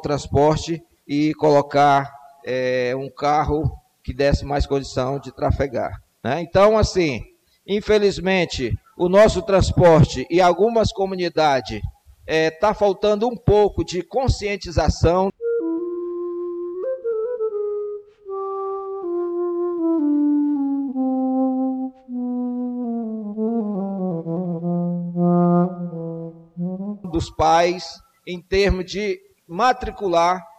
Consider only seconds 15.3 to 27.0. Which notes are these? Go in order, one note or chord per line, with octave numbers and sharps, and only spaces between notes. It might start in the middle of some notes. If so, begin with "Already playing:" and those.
A#4
E4
F4
F#4
C5
A#4
A4
B4
A4
G#4
G4
F4
E4
D4
C#4
B3
C4
B3
A#3
A3
G#3
A3
A#3
G#3
F#3
G3
F#3
E3
E3
F#3
F3
E3
F3
F3
F#3
F3
E3
F3
F#3
G3
G#3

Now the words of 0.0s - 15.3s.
transporte e colocar é, um carro que desse mais condição de trafegar. Né? Então, assim, infelizmente, o nosso transporte e algumas comunidades está é, tá faltando um pouco de conscientização